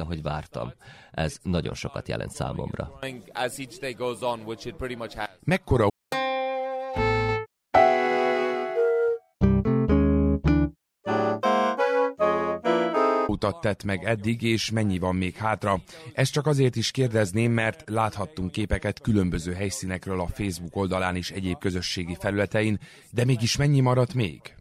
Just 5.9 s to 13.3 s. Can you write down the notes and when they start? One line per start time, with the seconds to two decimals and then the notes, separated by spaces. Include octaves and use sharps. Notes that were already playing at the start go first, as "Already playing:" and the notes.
6.12 C4
6.96 A1 B3 A4
7.74 B3 F#4 G#4 E5 F#5 G5
8.75 A#4
9.41 C2 G2 G3
9.65 C3 A3
9.88 D#2 G#3 A#3 C#4
10.44 D2 E3 F#3 D4
11.06 A2 F#3 D4 G4 G#4 D5
11.44 G#3 A#3 E4 C5 F#5
11.78 C#4 B4
12.20 F2 G#3 C#5 D#5
12.64 F3 A#3 D4 E4 B4
12.93 C4 D#4 E4 G#4 A4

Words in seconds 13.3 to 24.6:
utat tett meg eddig, és mennyi van még hátra? Ezt csak azért is kérdezném, mert láthattunk képeket különböző helyszínekről a Facebook oldalán és egyéb közösségi felületein, de mégis mennyi maradt még?